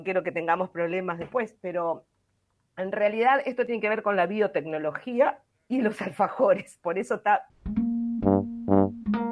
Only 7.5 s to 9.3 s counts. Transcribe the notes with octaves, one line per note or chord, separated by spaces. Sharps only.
G#3
A#3
G2 A#3
G2
G#3
A#3